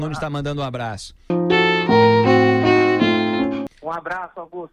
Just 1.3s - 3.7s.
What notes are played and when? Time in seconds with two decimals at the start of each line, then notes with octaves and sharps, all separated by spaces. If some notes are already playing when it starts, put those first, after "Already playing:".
Already playing: F3 D#4
1.50 F#4 A4
1.88 A2 A#4
2.25 C4 F#4
2.63 D#4 F#4
3.01 A3 F4
3.39 C#4